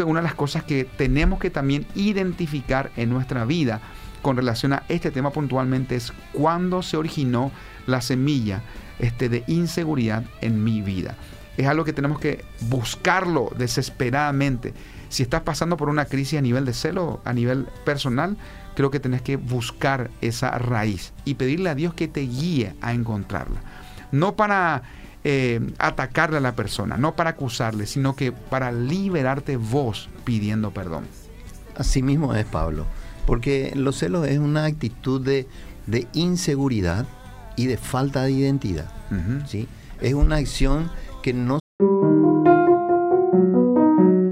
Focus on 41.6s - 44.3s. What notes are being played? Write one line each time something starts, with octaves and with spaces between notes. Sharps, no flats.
G3
D#3
F4
F4
F4
F4
F#4
F#3
B3
D#4
F#3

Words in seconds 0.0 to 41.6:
una de las cosas que tenemos que también identificar en nuestra vida con relación a este tema puntualmente es cuándo se originó la semilla este, de inseguridad en mi vida. Es algo que tenemos que buscarlo desesperadamente. Si estás pasando por una crisis a nivel de celo, a nivel personal, creo que tenés que buscar esa raíz y pedirle a Dios que te guíe a encontrarla. No para eh, atacarle a la persona, no para acusarle, sino que para liberarte vos pidiendo perdón. Así mismo es Pablo, porque los celos es una actitud de, inseguridad y de falta de identidad. ¿sí? Es una acción que no